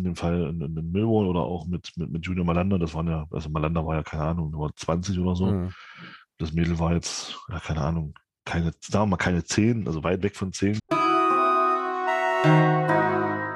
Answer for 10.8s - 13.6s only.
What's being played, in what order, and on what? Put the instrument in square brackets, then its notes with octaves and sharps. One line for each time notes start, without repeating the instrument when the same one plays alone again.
[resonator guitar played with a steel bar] E4 [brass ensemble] F#4 [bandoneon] D#6
[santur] C4
[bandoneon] E5 A#5
[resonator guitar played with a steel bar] D#3 C5
[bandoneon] G#2 [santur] D#4 E4